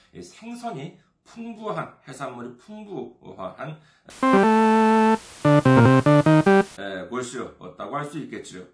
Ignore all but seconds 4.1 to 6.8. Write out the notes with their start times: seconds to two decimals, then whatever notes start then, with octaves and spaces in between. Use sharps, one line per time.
4.23 C4
4.33 G3
4.43 A3
5.45 D3
5.65 C3
5.77 A#2
5.85 C3
6.06 D3
6.26 D#3
6.46 G3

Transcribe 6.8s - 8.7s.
곳이었다고 할 수 있겠죠.